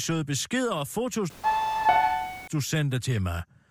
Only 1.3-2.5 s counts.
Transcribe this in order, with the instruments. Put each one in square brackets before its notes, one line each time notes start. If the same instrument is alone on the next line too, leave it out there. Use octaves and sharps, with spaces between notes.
[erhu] A5
[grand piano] F#5